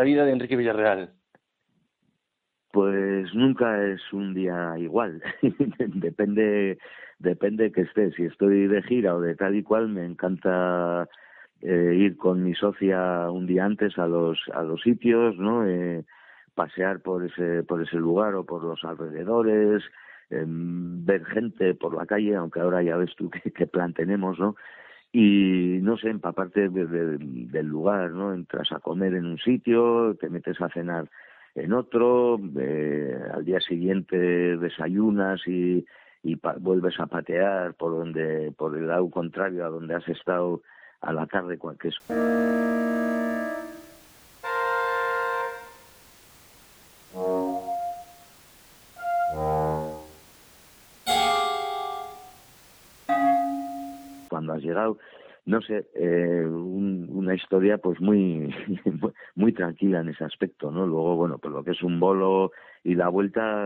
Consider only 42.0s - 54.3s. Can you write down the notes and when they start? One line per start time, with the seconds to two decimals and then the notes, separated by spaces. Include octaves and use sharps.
42.10 A#3 D#4 E4 D5
44.44 A#4 C5 F5 A5
47.12 F#2
47.47 F5
48.98 F5
49.30 D#2
51.07 G4 G#4 F5 F#5
53.09 C#4 D4 F5 D#6